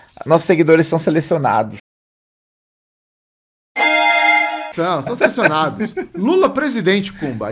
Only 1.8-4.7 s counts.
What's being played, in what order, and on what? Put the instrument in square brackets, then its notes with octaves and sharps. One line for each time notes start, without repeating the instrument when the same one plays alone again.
[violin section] D#4 F5 G#5 [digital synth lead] C7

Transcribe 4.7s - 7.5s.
São, são selecionados. Lula presidente, Cumba.